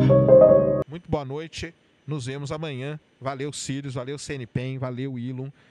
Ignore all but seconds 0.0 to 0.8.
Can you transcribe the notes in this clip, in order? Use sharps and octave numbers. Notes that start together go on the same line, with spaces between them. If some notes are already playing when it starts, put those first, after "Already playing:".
Already playing: C2 C3 D#3 D#5
C#5
C5
D#5
C#5